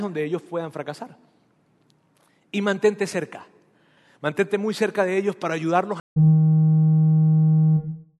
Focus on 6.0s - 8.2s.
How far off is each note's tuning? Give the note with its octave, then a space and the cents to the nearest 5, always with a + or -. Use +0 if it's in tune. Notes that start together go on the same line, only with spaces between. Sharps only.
D#3 +15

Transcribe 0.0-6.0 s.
donde ellos puedan fracasar. Y mantente cerca. Mantente muy cerca de ellos para ayudarlos